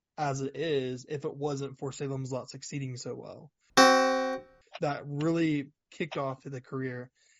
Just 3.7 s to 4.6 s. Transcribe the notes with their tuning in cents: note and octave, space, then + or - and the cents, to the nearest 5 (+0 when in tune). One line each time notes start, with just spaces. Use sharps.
C4 +0 F#4 +25